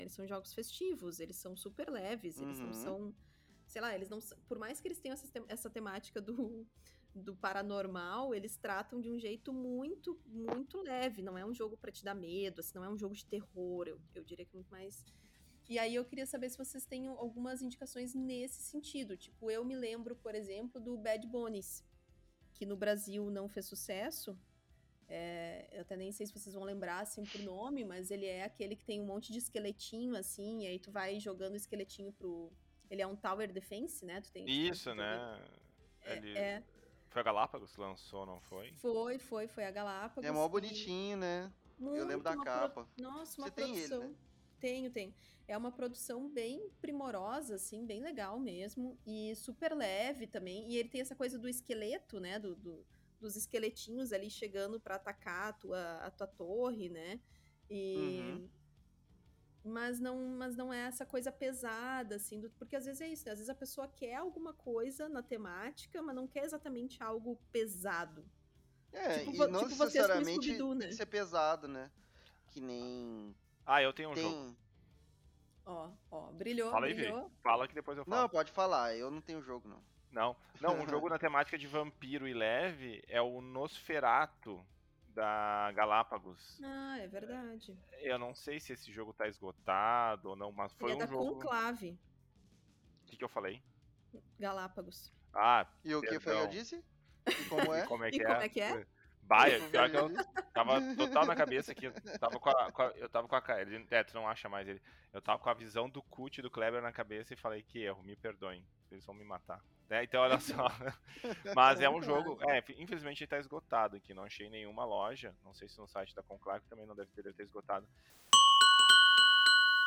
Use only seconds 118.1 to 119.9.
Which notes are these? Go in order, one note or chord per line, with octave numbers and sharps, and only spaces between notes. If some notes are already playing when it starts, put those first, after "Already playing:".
C#6 F#7
F#6 F#7
F#7
F#6 G7
F#6 F#7
F#6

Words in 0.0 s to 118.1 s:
Eles são jogos festivos, eles são super leves, eles Uhum. não são. Sei lá, eles não. Por mais que eles tenham essa, essa temática do, do paranormal, eles tratam de um jeito muito, muito leve. Não é um jogo pra te dar medo, assim, não é um jogo de terror. Eu, eu diria que é muito mais. E aí eu queria saber se vocês têm algumas indicações nesse sentido. Tipo, eu me lembro, por exemplo, do Bad Bones, que no Brasil não fez sucesso. É, eu até nem sei se vocês vão lembrar assim por nome, mas ele é aquele que tem um monte de esqueletinho assim, e aí tu vai jogando o esqueletinho pro. Ele é um Tower Defense, né? Tu tem, Isso, né? É, Ele... é. Foi a Galápagos que lançou, não foi? Foi, foi, foi a Galápagos. É mó bonitinho, né? muito lembro da capa. Nossa, uma Você tem ele, produção. né? Tenho, tenho. É uma produção bem primorosa, assim, bem legal mesmo. E super leve também. E ele tem essa coisa do esqueleto, né? Do, do- dos esqueletinhos ali chegando pra atacar a tua, a tua torre, né? E. Uhum. Mas não, mas não é essa coisa pesada, assim, do- porque às vezes é isso, né? Às vezes a pessoa quer alguma coisa na temática, mas não quer exatamente algo pesado. É, Tipo e não tipo vocês com necessariamente né? tem que ser pesado, né? Que nem Ah, eu tenho um tem. jogo. Ó, ó, brilhou, Fala aí, Vi. brilhou. Fala que depois eu falo. Não, pode falar, eu não tenho jogo, não. Não, não, um jogo na temática de vampiro e leve é o Nosferato da Galápagos. Ah, é verdade. Eu não sei se esse jogo tá esgotado ou não, mas foi Ele é um da jogo. Conclave, O que, que eu falei? Galápagos. Ah, E o que foi que eu disse? E como é? como é E que como é? é que é? Baia, pior que eu tava total na cabeça aqui. Eu tava com a, com a- eu tava com a ele, É, tu não acha mais ele. Eu tava com a visão do cut do Kleber na cabeça e falei que erro, me perdoem. Eles vão me matar. Né, Então, olha só. Mas é um jogo. É, infelizmente ele tá esgotado aqui. Não achei nenhuma loja. Não sei se no site da Conclave também não deve ter, deve ter esgotado.